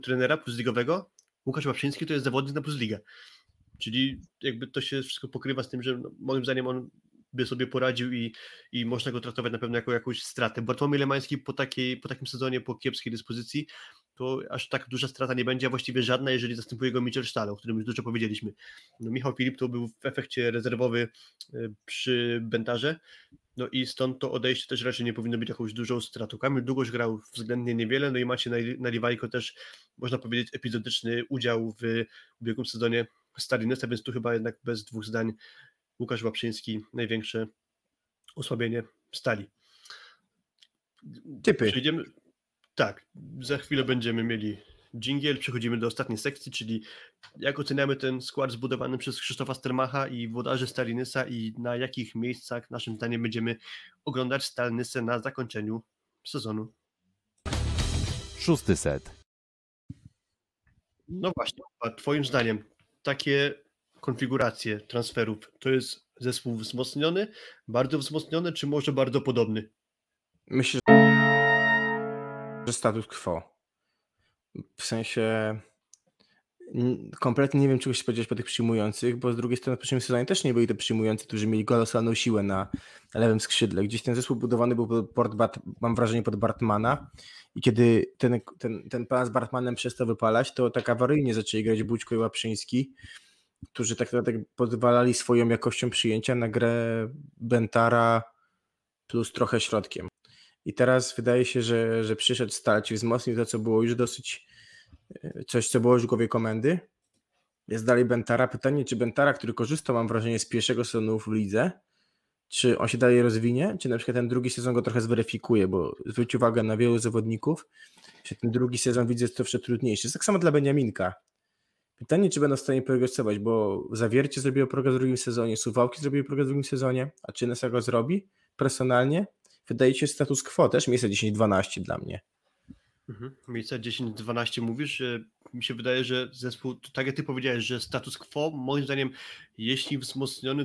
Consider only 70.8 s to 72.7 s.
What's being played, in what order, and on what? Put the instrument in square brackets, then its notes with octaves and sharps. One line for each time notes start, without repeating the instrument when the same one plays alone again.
[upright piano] C#3 A3 [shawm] A#5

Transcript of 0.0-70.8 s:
trenera plusligowego Łukasz Łaprzyński to jest zawodnik na plusligę. Czyli jakby to się wszystko pokrywa z tym, że no, moim zdaniem on by sobie poradził i, i można go traktować na pewno jako jakąś stratę. Bartłomiej Lemański po, takiej, po takim sezonie, po kiepskiej dyspozycji, to aż tak duża strata nie będzie, a właściwie żadna, jeżeli zastępuje go Mitchell Stahl, o którym już dużo powiedzieliśmy. No, Michał Filip to był w efekcie rezerwowy e, przy Bentarze, no i stąd to odejście też raczej nie powinno być jakąś dużą stratą. Kamil Długoś grał względnie niewiele, no i macie na Liwajko też, można powiedzieć, epizodyczny udział w ubiegłym sezonie Stalinesa, więc tu chyba jednak bez dwóch zdań Łukasz Łaprzyński największe osłabienie stali. Typy. Przejdziemy, tak, za chwilę będziemy mieli dżingiel. Przechodzimy do ostatniej sekcji, czyli jak oceniamy ten skład zbudowany przez Krzysztofa Stermacha i włodarzy Stalinysa i na jakich miejscach naszym zdaniem będziemy oglądać Stalnysę na zakończeniu sezonu. Szósty set. No właśnie, a twoim zdaniem takie konfiguracje transferów to jest zespół wzmocniony, bardzo wzmocniony, czy może bardzo podobny? Myślę,